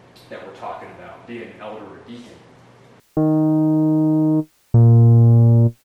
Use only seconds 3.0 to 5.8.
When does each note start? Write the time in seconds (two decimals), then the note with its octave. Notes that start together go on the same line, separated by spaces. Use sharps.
3.17 D#3
4.74 A#2